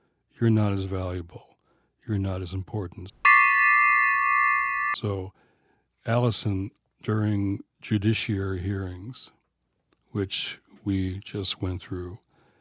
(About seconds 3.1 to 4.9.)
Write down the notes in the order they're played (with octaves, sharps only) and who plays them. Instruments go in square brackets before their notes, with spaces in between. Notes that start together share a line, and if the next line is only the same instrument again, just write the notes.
[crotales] C#6 D6 A6 B6 C7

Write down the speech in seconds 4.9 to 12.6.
So, Allison, during judiciary hearings, which we just went through,